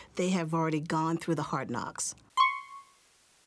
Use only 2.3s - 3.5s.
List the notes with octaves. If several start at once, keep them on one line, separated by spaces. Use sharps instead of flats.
C6 C#6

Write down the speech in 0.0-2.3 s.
they have already gone through the hard knocks.